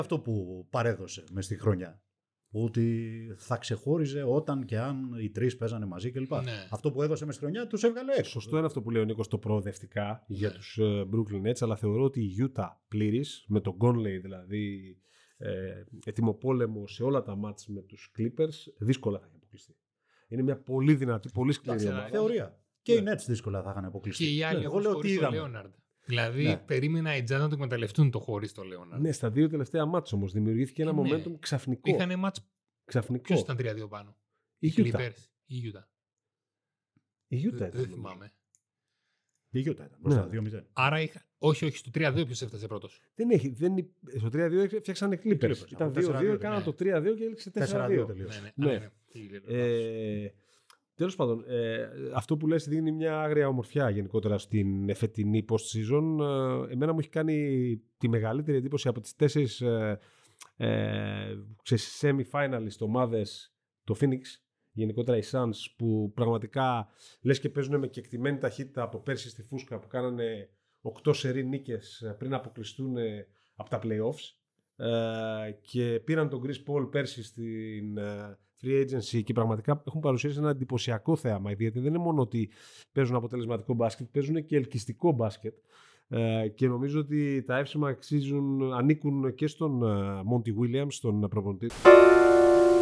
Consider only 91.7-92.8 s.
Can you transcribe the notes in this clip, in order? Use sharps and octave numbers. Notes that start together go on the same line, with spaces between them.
F4 F#4 A4 D5 D#5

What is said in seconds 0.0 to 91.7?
αυτό που παρέδωσε μες στη χρονιά. Ότι θα ξεχώριζε όταν και αν οι τρεις παίζανε μαζί κλπ. Ναι. Αυτό που έδωσε μες στη χρονιά τους έβγαλε έξω. Σωστό είναι αυτό που λέει ο Νίκος το προοδευτικά για Ναι. τους ε, Brooklyn Nets, αλλά θεωρώ ότι η Utah πλήρης, με τον Conley δηλαδή ε, ετοιμοπόλεμο σε όλα τα μάτς με τους Clippers, δύσκολα θα έχει αποκλειστεί. Είναι μια πολύ δυνατή, πολύ σκληρή Εντάξει, ομάδα. Θεωρία. Και Ναι. οι Nets δύσκολα θα είχαν αποκλειστεί. Και οι άλλοι Ναι, έχουν εγώ λέω τι χωρίσει το είδαμε. Λέοναρντ. Δηλαδή Ναι. περίμενα οι Jazz να το εκμεταλλευτούν το χωρίς το Λέοναρντ. Ναι, στα δύο τελευταία μάτς όμως δημιουργήθηκε ένα Ε, ναι. momentum ξαφνικό. Είχαν μάτς. ξαφνικό. Ποιος ήταν 3-2 πάνω; Η Οι Utah. Clippers ή η Utah. Η Utah Δεν- ήταν. Δεν νομίζω. θυμάμαι. Η Utah ήταν μπροστά, Ναι. 2-0. Άρα είχα. Όχι, όχι, στο 3-2 ποιος έφτασε πρώτος; Δεν έχει, δεν, υ- στο 3-2 φτιάξανε Clippers. Clippers, Ήταν από 2-2, 4-2, έκαναν ναι. το 3-2 και έληξε 4-2. 4-2 τελείωσε. Ναι, Ναι. Ναι. Α, ναι. Τι λέω, Ε, Τέλος πάντων, ε, αυτό που λες δίνει μια άγρια ομορφιά γενικότερα στην φετινή post-season. Ε, εμένα μου έχει κάνει τη μεγαλύτερη εντύπωση από τις τέσσερις ε, ε, ξέρεις, semi-finalist ομάδες το Phoenix, γενικότερα οι Suns που πραγματικά λες και παίζουν με κεκτημένη ταχύτητα από πέρσι στη Φούσκα που κάνανε 8 σερή νίκες πριν αποκλειστούν ε, από τα playoffs ε, και πήραν τον Chris Paul πέρσι στην ε, free agency και πραγματικά έχουν παρουσιάσει ένα εντυπωσιακό θέαμα γιατί δεν είναι μόνο ότι παίζουν αποτελεσματικό μπάσκετ, παίζουν και ελκυστικό μπάσκετ. Ε, και νομίζω ότι τα εύσημα αξίζουν, ανήκουν και στον ε, Monty Williams, τον προπονητή